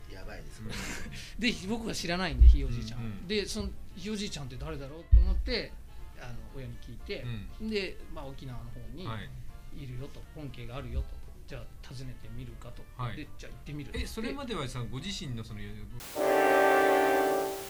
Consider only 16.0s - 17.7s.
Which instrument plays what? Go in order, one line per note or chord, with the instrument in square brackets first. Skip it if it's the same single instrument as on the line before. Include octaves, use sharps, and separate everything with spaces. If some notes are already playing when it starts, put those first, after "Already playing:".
[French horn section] A2 D3 D#3 C#4 D4 G4